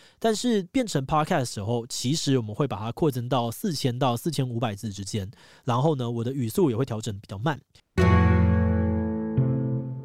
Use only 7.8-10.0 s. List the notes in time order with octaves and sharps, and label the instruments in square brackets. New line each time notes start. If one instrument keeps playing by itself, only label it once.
[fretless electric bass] F2 [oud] A2 E3 F#4
[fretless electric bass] C3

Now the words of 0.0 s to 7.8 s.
但是变成 Podcast 的时候，其实我们会把它扩增到四千到四千五百字之间。然后呢，我的语速也会调整比较慢。